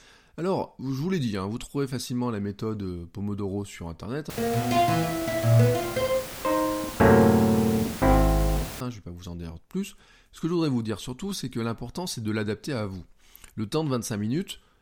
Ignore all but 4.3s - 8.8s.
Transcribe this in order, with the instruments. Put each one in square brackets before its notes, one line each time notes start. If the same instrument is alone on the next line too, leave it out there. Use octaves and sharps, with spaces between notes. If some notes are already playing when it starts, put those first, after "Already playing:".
[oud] A#3
B2
F4
E3
E4
E4
A#2
B3
F4
C5
[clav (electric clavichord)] D#4 C5
F#2 A2 C3 A3 A#3 C#4
G#1 C4 E4